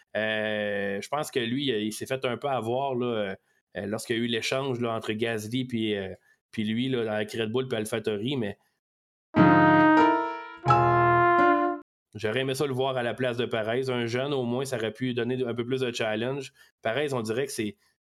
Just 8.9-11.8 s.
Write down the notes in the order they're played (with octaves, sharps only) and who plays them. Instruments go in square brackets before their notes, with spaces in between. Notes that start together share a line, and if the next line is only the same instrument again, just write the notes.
[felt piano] G#2 D3 F3 [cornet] D#4
[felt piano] E4 A4 A#4
[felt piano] E1 G#5 E6 [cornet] F4
[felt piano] D4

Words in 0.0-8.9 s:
Euh, je pense que lui, il s'est fait un peu avoir là, lorsqu'il y a eu l'échange entre Gasly puis, puis lui là, avec Red Bull et AlphaTauri, mais